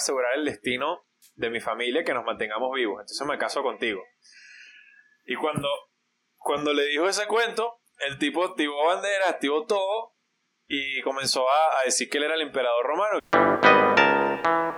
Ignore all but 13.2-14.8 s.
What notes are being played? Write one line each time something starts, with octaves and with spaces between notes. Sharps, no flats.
G1 E3 G3
G#1 G3 B3 B4 D#5
C#2 A#4 A5
E3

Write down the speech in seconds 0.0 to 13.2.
asegurar el destino de mi familia, que nos mantengamos vivos, entonces me caso contigo. Y cuando, cuando le dijo ese cuento, el tipo activó bandera, activó todo y comenzó a, a decir que él era el emperador romano,